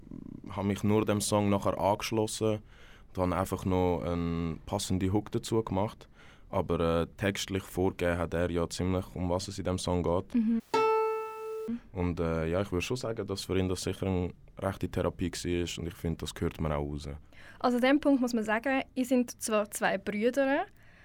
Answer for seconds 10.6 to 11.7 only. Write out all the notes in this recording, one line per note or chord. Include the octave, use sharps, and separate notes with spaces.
A4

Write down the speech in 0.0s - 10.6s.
habe mich nur dem Song nachher angeschlossen und habe einfach noch eine passende Hook dazu gemacht. Aber äh, textlich vorgegeben hat er ja ziemlich, um was es in dem Song geht.